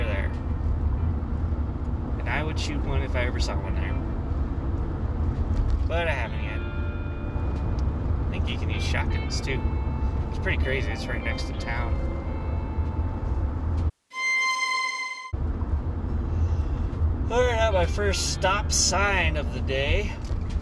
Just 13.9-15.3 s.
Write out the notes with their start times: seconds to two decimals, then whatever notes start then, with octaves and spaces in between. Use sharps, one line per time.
14.13 C6 C7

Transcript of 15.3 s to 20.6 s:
Alright, at my first stop sign of the day. I'm